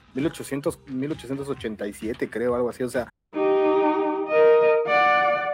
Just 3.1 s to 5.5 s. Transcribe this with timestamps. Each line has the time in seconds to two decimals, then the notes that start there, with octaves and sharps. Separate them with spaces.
3.34 D#4 G4
4.28 A#4 D#5
4.87 D5 F#5